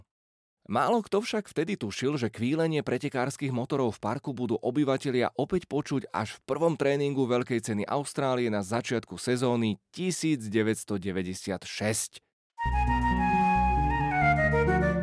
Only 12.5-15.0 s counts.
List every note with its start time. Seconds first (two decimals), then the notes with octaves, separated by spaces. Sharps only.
12.59 A#5
12.65 B1
12.72 G#5
12.87 B2 A#5
13.02 A#5
13.11 F#3
13.18 G#5
13.33 F#3
13.55 B1
13.77 D3
13.90 A#5
13.99 D3 G#5
14.11 F#5
14.21 D2 F5
14.37 D#5
14.44 D2
14.52 A#4
14.66 F3 F#4
14.81 D5